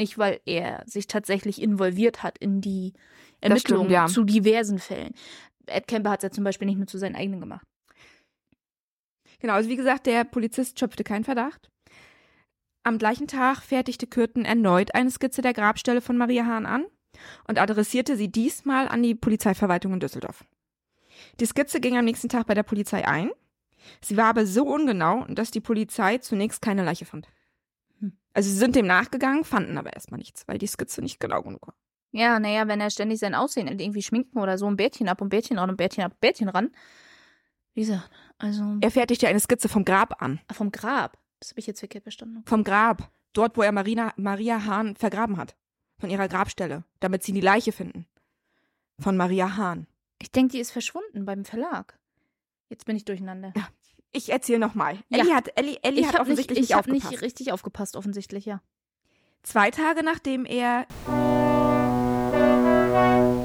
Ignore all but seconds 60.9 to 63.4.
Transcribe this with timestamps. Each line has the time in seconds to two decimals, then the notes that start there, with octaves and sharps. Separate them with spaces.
61.07 B2 D4
62.31 B2 D4
62.62 E4
62.93 F#4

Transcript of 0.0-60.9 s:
nicht, weil er sich tatsächlich involviert hat in die Ermittlungen stimmt, ja. zu diversen Fällen. Ed Kemper hat es ja zum Beispiel nicht nur zu seinen eigenen gemacht. Genau, also wie gesagt, der Polizist schöpfte keinen Verdacht. Am gleichen Tag fertigte Kürten erneut eine Skizze der Grabstelle von Maria Hahn an und adressierte sie diesmal an die Polizeiverwaltung in Düsseldorf. Die Skizze ging am nächsten Tag bei der Polizei ein. Sie war aber so ungenau, dass die Polizei zunächst keine Leiche fand. Hm. Also sie sind dem nachgegangen, fanden aber erstmal nichts, weil die Skizze nicht genau genug war. Ja, naja, wenn er ständig sein Aussehen irgendwie schminken oder so ein Bärtchen ab und Bärtchen ran und Bärtchen ab, Bärtchen ran. Wie gesagt, also Er fertigte eine Skizze vom Grab an. Ah, vom Grab. Das habe ich jetzt verkehrt verstanden. Vom Grab. Dort, wo er Marina, Maria Hahn vergraben hat. Von ihrer Grabstelle. Damit sie die Leiche finden. Von Maria Hahn. Ich denke, die ist verschwunden beim Verlag. Jetzt bin ich durcheinander. Ja, Ich erzähle nochmal. Ja. Ellie hat, Ellie, Ellie ich hat habe offensichtlich nicht, nicht, ich hab aufgepasst. nicht richtig aufgepasst, offensichtlich, ja. Zwei Tage nachdem er